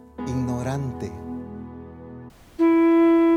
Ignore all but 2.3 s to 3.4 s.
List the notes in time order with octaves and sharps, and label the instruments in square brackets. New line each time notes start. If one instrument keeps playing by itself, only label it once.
[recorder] E4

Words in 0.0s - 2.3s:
ignorante,